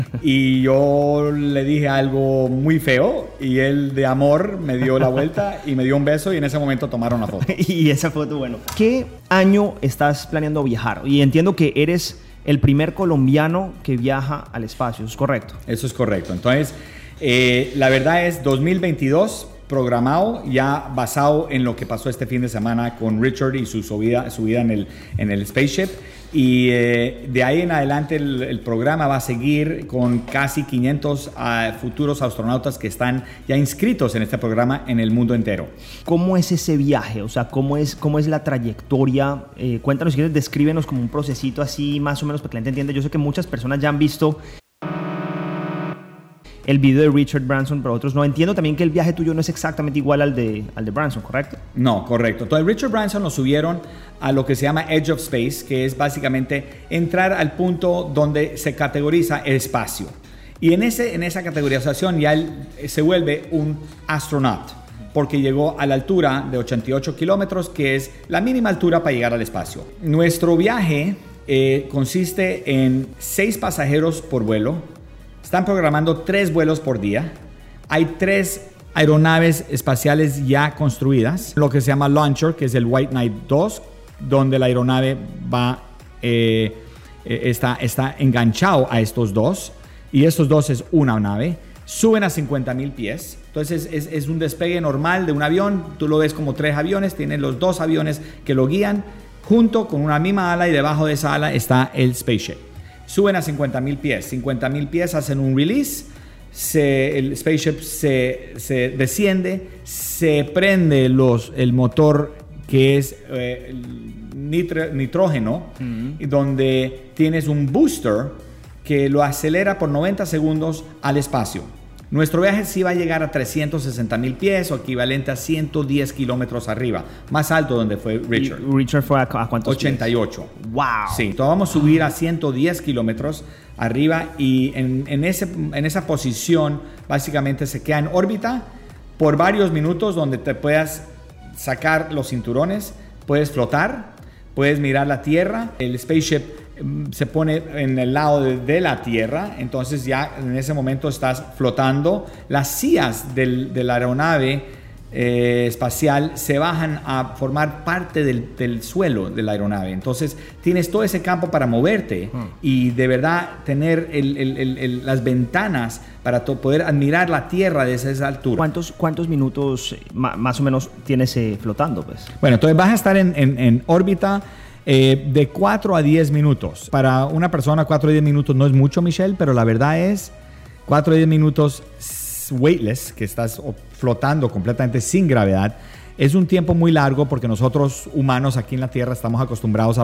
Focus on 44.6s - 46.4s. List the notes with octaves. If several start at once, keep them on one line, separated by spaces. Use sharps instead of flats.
D3 E3 F#3 D#4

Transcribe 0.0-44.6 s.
y yo le dije algo muy feo y él de amor me dio la vuelta y me dio un beso y en ese momento tomaron la foto. y esa foto, bueno, ¿qué año estás planeando viajar? Y entiendo que eres el primer colombiano que viaja al espacio, ¿es correcto? Eso es correcto. Entonces, eh, la verdad es 2022 programado ya basado en lo que pasó este fin de semana con Richard y su subida, subida en, el, en el spaceship. Y eh, de ahí en adelante el, programa va a seguir con casi 500 ah, futuros astronautas que están ya inscritos en este programa en el mundo entero. ¿Cómo es ese viaje? O sea, ¿cómo es, cómo es la trayectoria? Eh, cuéntanos, si quieres, descríbenos como un procesito así, más o menos, para que la gente entienda. Yo sé que muchas personas ya han visto